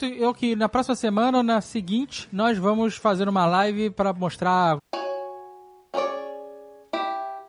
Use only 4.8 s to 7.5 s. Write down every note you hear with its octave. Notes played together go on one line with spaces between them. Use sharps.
F#4 C#5 G#5
C#4 G#4 A#4 C#5 D5
E4 G4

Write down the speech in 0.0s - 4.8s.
eu que na próxima semana ou na seguinte nós vamos fazer uma live para mostrar